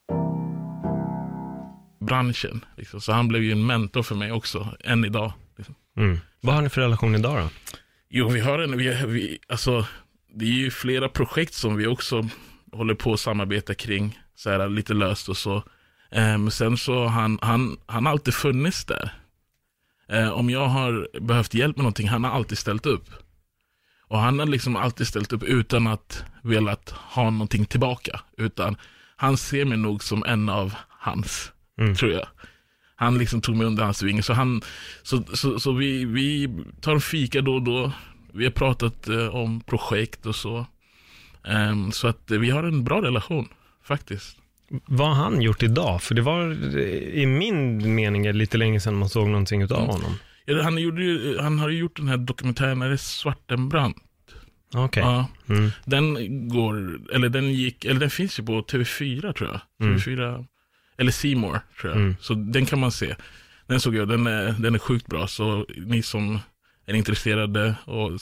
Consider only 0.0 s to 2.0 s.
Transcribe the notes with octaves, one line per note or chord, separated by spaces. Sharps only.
C2 C3 E3 A#3 E4 A#4 D5
C2 C3 E3 A#3 E4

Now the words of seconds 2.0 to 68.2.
branschen. Liksom. Så han blev ju en mentor för mig också, än idag. Liksom. Mm. Vad har ni för relation idag då? Jo, vi har en, vi, vi, alltså, det är ju flera projekt som vi också håller på att samarbeta kring, så här, lite löst och så. Eh, Men sen så han, han, han har alltid funnits där. Eh, om jag har behövt hjälp med någonting, han har alltid ställt upp. Och han har liksom alltid ställt upp utan att velat ha någonting tillbaka. Utan han ser mig nog som en av hans, Mm. tror jag. Han liksom tog mig under hans vinge. Så, han, så, så, så vi, vi tar en fika då och då. Vi har pratat eh, om projekt och så. Ehm, så att eh, vi har en bra relation, faktiskt. Vad har han gjort idag? För det var eh, i min mening lite länge sedan man såg någonting utav Mm. honom. Ja, Han, gjorde ju, han har ju gjort den här dokumentären, är det Svartenbrand? Okej. Ja, Mm. den går, eller den gick, eller den finns ju på TV4 tror jag. Mm. TV4, eller More tror jag. Mm. Så den kan man se. Den såg jag, den är, den är sjukt bra. Så ni som är intresserade och